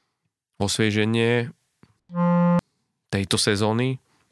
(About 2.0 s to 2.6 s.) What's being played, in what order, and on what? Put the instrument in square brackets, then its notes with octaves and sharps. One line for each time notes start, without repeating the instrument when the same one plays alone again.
[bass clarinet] F3